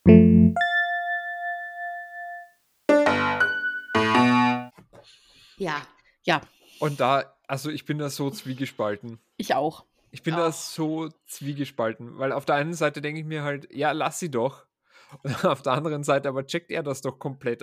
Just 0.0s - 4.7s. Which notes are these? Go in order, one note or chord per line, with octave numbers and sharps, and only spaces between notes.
F#2 F3 A3
F5 A6
D4
G1
F#6
A2
B2